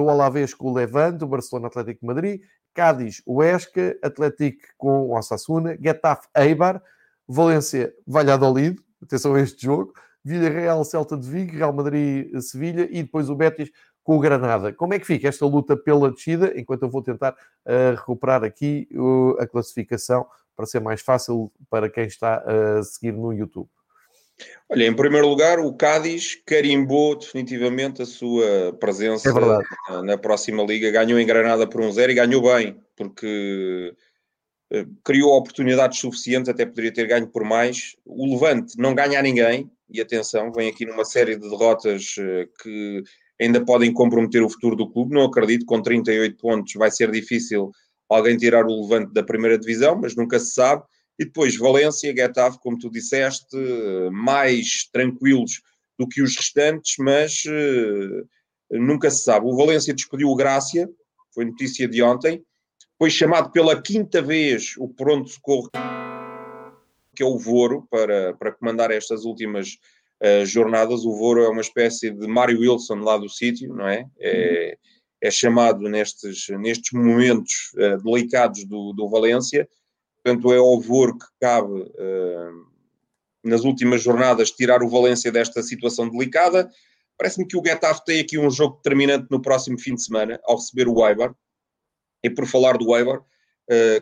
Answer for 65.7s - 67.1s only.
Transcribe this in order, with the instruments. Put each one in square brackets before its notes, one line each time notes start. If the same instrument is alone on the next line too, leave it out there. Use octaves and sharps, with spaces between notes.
[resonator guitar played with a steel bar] C3 A3 B3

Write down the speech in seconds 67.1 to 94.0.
que é o Voro, para, para comandar estas últimas uh, jornadas. O Voro é uma espécie de Mário Wilson lá do sítio, não é? É, é chamado nestes, nestes momentos uh, delicados do, do Valência Portanto, é ao Vor que cabe, uh, nas últimas jornadas, tirar o Valência desta situação delicada. Parece-me que o Getafe tem aqui um jogo determinante no próximo fim de semana, ao receber o Eibar. E por falar do Eibar, uh,